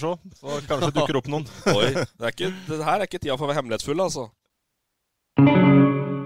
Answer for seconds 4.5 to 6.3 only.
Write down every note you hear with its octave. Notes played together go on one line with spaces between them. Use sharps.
C#3
D4
F#3
C#3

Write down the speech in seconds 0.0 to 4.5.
se, så kanskje dukker opp noen. Oi, det, er ikke, det her er ikke tida for å være hemmelighetsfull, altså.